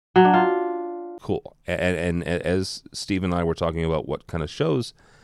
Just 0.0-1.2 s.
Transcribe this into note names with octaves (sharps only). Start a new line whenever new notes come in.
F#3
D4
F4